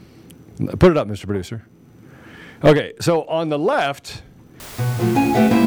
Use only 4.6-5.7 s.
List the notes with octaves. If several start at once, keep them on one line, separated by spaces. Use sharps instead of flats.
B2
A#2 F3 F#3 A3
D2 C#4 G#5
A3 G4 B4 E5 F#5
G3 G#3 A#3 E4 C5